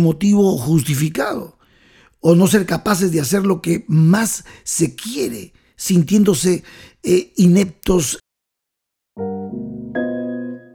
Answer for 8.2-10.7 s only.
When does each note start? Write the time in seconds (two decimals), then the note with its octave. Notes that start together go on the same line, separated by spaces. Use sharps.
9.17 G2 A#4 F#5
9.49 D2 B2
9.95 B2 B3 F4 C5 D#5 G#6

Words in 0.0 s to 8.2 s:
motivo justificado o no ser capaces de hacer lo que más se quiere sintiéndose eh, ineptos,